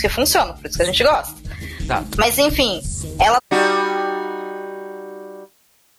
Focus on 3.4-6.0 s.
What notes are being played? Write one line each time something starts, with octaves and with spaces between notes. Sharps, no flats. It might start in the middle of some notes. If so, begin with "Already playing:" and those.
G3 D#4 F#4